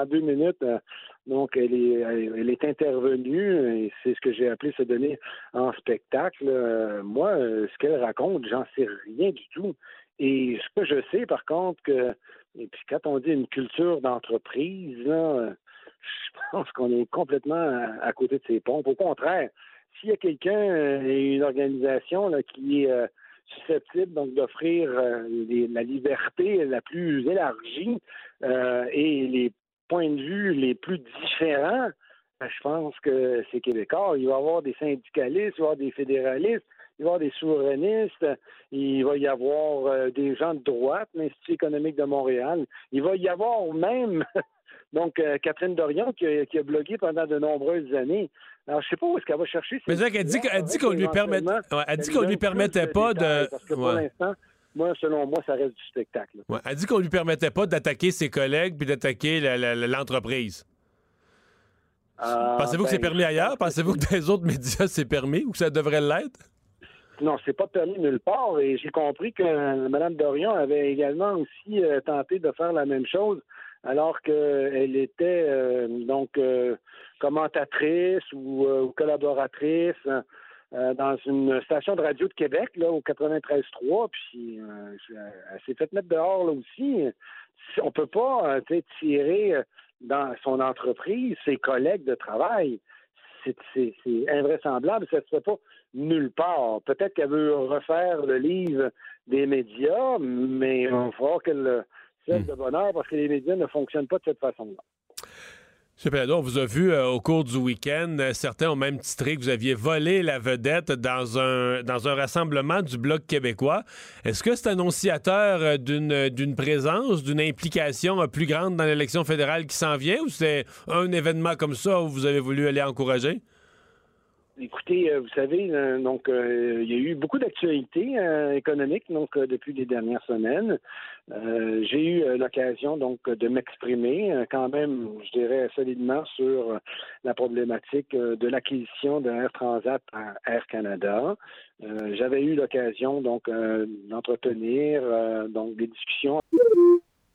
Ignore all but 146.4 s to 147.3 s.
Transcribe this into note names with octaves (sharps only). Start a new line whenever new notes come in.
E4
B4
A#4
A4
F4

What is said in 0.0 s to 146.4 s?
deux minutes, donc elle est, elle, est intervenue. Et c'est ce que j'ai appelé se donner en spectacle. Moi, ce qu'elle raconte, j'en sais rien du tout. Et ce que je sais, par contre, que et puis quand on dit une culture d'entreprise, euh, je pense qu'on est complètement à, côté de ces pompes. Au contraire, s'il y a quelqu'un euh, et une organisation là, qui est euh, susceptible donc d'offrir euh, la liberté la plus élargie euh, et les points de vue les plus différents, ben, je pense que c'est Québécois. Il va y avoir des syndicalistes, il va y avoir des fédéralistes, il va y avoir des souverainistes, il va y avoir euh, des gens de droite, l'Institut économique de Montréal. Il va y avoir même donc euh, Catherine Dorion qui a, qui a blogué pendant de nombreuses années. Alors je sais pas où est-ce qu'elle va chercher. Mais ces c'est qu'elle dit qu'elle dit qu'on lui permet- elle dit qu'on lui permettait pas de- Parce que pour l'instant, moi, selon moi, ça reste du spectacle. Ouais, elle dit qu'on lui permettait pas d'attaquer ses collègues puis d'attaquer l'entreprise. Euh, Pensez-vous que ben, c'est permis ailleurs? Pensez-vous que dans les autres médias, c'est permis ou que ça devrait l'être? Non, c'est pas permis nulle part. Et j'ai compris que Mme Dorion avait également aussi euh, tenté de faire la même chose alors qu'elle était euh, donc euh, commentatrice ou, euh, ou collaboratrice euh, dans une station de radio de Québec, là, au 93.3, puis elle s'est fait mettre dehors là aussi. Si- On peut pas tirer dans son entreprise ses collègues de travail. C'est- invraisemblable, ça ne se fait pas nulle part. Peut-être qu'elle veut refaire le livre des médias, mais il va falloir qu'elle le cesse de bonheur parce que les médias ne fonctionnent pas de cette façon-là. M. Vous a vu euh, au cours du week-end, euh, certains ont même titré que vous aviez volé la vedette dans un, dans un rassemblement du Bloc québécois. Est-ce que c'est annonciateur euh, d'une, d'une présence, d'une implication plus grande dans l'élection fédérale qui s'en vient ou c'est un événement comme ça où vous avez voulu aller encourager? Écoutez, euh, vous savez, euh, donc euh, il y a eu beaucoup d'actualités économiques donc depuis les dernières semaines. J'ai eu l'occasion donc de m'exprimer quand même, je dirais solidement sur la problématique de l'acquisition de Air Transat par Air Canada. J'avais eu l'occasion donc d'entretenir donc des discussions